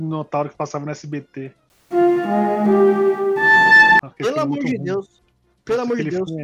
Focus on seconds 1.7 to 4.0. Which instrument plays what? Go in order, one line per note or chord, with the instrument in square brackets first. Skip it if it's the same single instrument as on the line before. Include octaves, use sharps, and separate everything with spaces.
[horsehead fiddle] F4
G#3
G4
A5